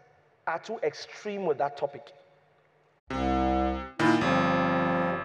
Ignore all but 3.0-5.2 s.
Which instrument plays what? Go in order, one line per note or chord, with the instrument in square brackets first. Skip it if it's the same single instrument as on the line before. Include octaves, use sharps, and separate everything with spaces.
[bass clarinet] C2 [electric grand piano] C3
[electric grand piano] A#2 D#3 [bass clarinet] E4
[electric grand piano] G1 [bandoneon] F3 G3 [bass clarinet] C4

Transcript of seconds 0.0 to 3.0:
are too extreme with that topic.